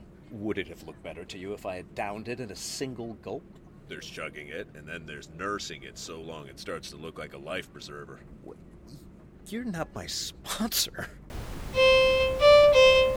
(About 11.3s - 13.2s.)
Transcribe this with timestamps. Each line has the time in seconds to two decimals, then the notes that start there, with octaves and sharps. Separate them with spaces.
11.75 C5
12.41 D5
12.74 C5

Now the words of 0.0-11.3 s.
Would it have looked better to you if I had downed it in a single gulp? There's chugging it, and then there's nursing it so long it starts to look like a life preserver. You're not my sponsor.